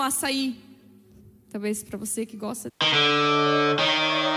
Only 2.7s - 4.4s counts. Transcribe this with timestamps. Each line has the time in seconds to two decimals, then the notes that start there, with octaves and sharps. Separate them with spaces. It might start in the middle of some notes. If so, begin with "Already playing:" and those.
2.82 D#3
2.93 D3 C#5 D#5
3.22 C#5 D#5
3.50 C#5 D#5
3.79 D#3 D5 E5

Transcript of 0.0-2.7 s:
açaí. Talvez para você que gosta